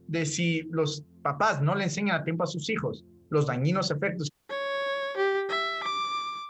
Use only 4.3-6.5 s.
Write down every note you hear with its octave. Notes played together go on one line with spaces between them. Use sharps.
C#5
G4
E5
D6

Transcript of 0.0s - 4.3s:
De si los papás no le enseñan a tiempo a sus hijos los dañinos efectos